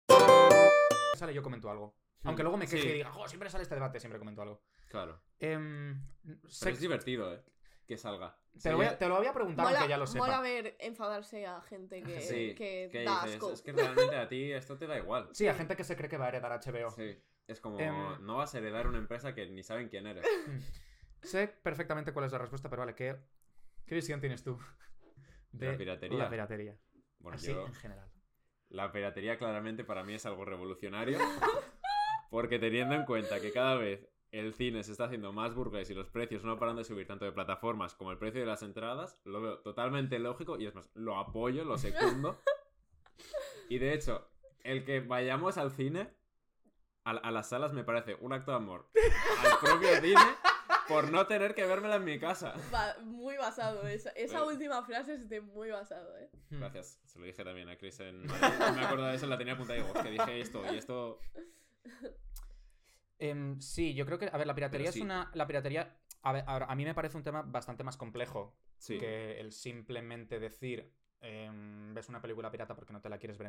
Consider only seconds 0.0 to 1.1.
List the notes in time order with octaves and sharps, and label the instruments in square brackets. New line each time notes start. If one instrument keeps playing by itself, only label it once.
[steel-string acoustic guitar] G2 E3 G3 D4 C5
B4
C5
D5
D5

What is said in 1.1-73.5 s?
sale yo comento algo. Aunque luego me queje Sí. y diga, "Jo, siempre sale este debate, siempre comento algo. Claro. Em, Pero es divertido, ¿eh? Que salga. te, lo voy a, te lo voy a preguntar Mola, aunque ya lo sepa. mola ver enfadarse a gente que, Sí, que ¿qué da dices? asco. Es que realmente a ti esto te da igual. Sí, a gente que se cree que va a heredar HBO. Sí. Es como, Em, no vas a heredar una empresa que ni saben quién eres. Sé perfectamente cuál es la respuesta, pero vale, ¿qué, qué visión tienes tú ¿De la piratería? la piratería? Bueno, Así yo, en general. La piratería claramente para mí es algo revolucionario. Porque teniendo en cuenta que cada vez el cine se está haciendo más burgués y los precios no paran de subir tanto de plataformas como el precio de las entradas, lo veo totalmente lógico y es más, lo apoyo, lo secundo. Y de hecho, el que vayamos al cine, a, a las salas, me parece un acto de amor al propio cine por no tener que vérmela en mi casa. Va- muy basado. Esa, esa última frase es de muy basado, ¿eh? Gracias, se lo dije también a Chris en me acordaba de eso, la tenía apuntada y digo, "Es que dije esto y esto. Em, sí, yo creo que, a ver, la piratería es una... La piratería, a, ver, a mí me parece un tema bastante más complejo Sí. que el simplemente decir em, ves una película pirata porque no te la quieres ver